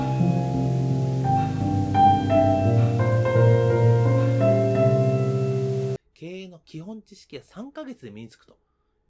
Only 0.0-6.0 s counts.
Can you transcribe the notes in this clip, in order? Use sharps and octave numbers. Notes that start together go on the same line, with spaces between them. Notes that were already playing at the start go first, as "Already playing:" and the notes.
Already playing: C2 G#5
F3
C2
C3
G#1 G5
G2
G#1 G5
G2 E5
A#2
A#2 C5
C5
A#2 A#4
A#2 A#4
C#4 C5
G3 E5
C3 E5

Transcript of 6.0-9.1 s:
経営の基本知識が3ヶ月で身につくと